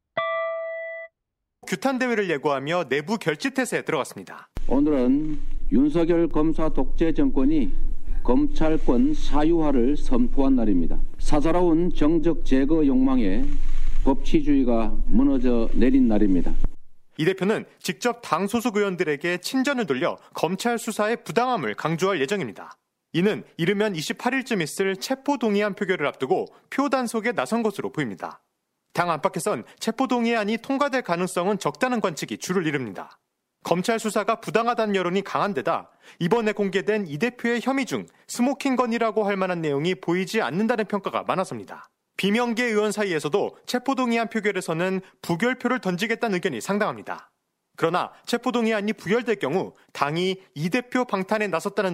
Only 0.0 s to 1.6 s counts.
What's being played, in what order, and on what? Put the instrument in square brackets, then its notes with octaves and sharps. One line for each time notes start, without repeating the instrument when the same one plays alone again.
[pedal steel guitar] E5 D6